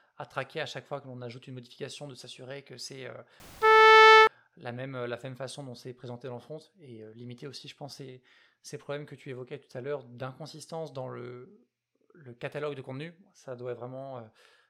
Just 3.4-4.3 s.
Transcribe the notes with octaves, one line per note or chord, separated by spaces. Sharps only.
A4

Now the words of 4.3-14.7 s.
la même, la même façon dont c'est présenté dans le front et euh, limiter aussi, je pense, ces, ces, problèmes que tu évoquais tout à l'heure d'inconsistance dans le, le, catalogue de contenu. Ça doit vraiment euh, euh,